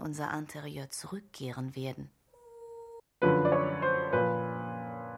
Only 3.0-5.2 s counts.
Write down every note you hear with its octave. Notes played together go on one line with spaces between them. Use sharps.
F#2 D3 F3 B4
D5
C#5
C5
A#2 F3 B4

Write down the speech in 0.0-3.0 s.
unser Interieur zurückkehren werden